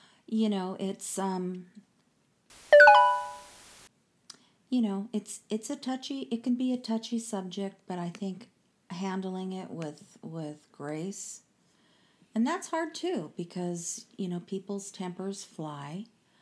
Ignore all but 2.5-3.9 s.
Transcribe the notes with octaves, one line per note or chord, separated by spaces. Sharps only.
D5
F#6
G#5
B5